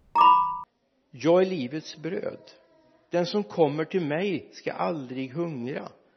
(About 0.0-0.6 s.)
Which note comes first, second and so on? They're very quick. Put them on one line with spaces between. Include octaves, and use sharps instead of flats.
A#5 D6 B5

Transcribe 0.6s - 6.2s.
jag är livets bröd. Den som kommer till mig ska aldrig hungra